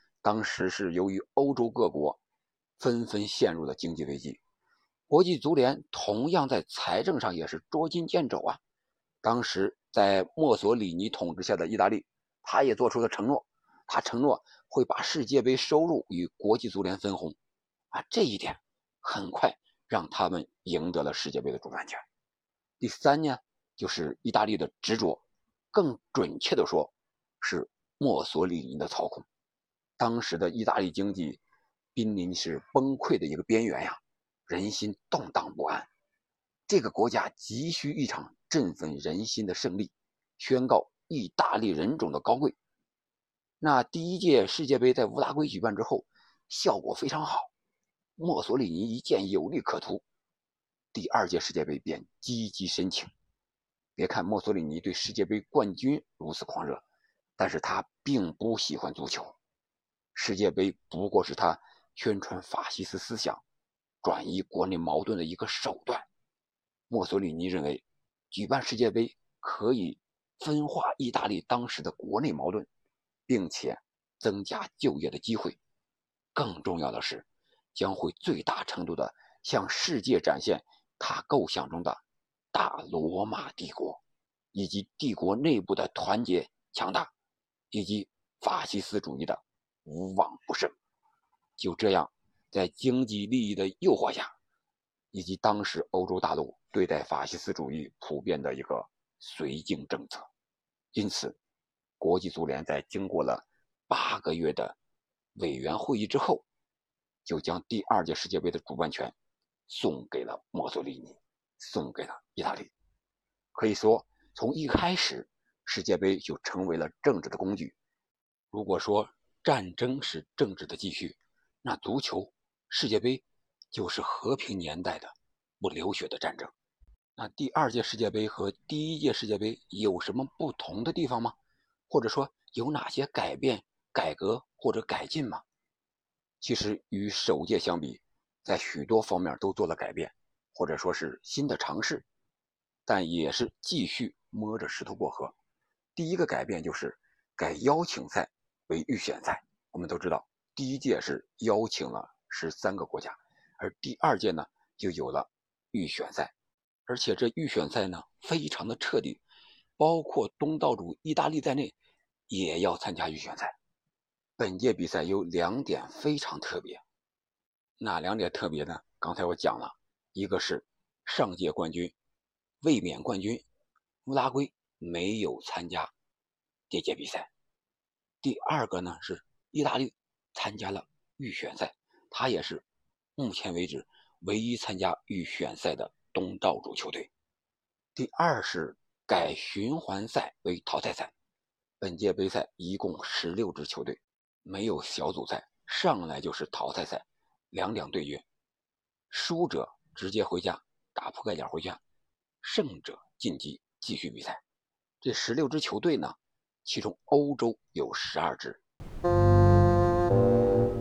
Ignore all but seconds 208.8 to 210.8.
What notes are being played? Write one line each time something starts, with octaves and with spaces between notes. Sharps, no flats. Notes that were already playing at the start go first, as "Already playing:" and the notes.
G1 F3
G2 A#2